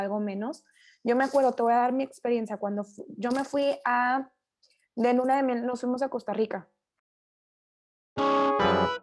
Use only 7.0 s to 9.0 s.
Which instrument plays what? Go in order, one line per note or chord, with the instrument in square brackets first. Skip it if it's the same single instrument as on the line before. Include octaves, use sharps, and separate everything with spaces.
[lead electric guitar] C#4 D#4 [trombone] G#4 [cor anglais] C#5
[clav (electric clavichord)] F#2 F3 G3 [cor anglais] E4 [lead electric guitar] B4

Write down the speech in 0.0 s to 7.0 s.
algo menos, yo me acuerdo, te voy a dar mi experiencia, cuando yo me fui a, de luna de miel, nos fuimos a Costa Rica.